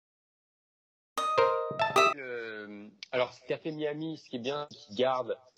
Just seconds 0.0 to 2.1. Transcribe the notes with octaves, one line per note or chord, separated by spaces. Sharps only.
D#5
A#4 C5
E5 A5
G4 E5 D#6